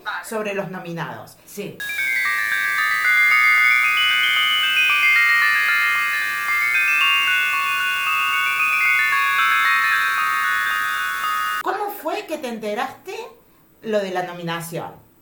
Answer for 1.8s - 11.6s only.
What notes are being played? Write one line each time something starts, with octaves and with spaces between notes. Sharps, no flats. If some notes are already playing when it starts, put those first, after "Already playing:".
Already playing: G#6
D7
G6 C#7
C7
B6
D6 A#6
A6
G6 G#6
G#6
D#6 A6
B6
F#6 C7
C7
D#6 C#7
C7
F#6 C7
C#7
D7
D#6 D#7
F#7
G6 F#7
G7
D#6 F#7
F#7
G6 E7
D#7
D6 D7
C7
F6 A#6
A#6
D6 A6
G#6
F6 A6
A#6
D6
A6
G6
A#6
D6 C7
C#7
G6 D#7
E7
C#6 F7
F#6
C#6
F#6
D#6 E7
F7
F#6 C#7
D7
D#6 D#7
D7
C7
F#6 C#7
A6
C#6 G#6
G#6
E6 G6
G#6
C#6 A#6
A6
E6 G6 G#6
G6
D#6
F#6
G6
D#6 G#6
F#6
D#6